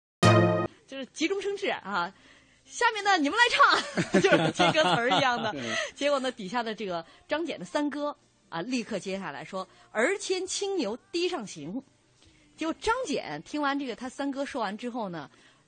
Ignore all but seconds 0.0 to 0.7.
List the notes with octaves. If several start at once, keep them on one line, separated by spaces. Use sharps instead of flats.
A2 F3 D#5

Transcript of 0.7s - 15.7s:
就是急中生智啊。下面呢，你们来唱， 就是接歌词儿一样的。结果呢，底下的这个张謇的三哥啊，立刻接下来说：“儿牵青牛堤上行。”结果张謇听完这个他三哥说完之后呢，